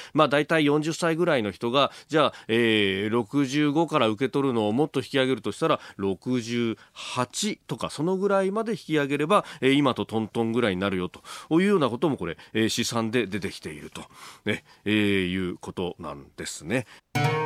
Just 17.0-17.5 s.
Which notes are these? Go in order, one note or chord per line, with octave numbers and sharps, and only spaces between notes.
D3
D#3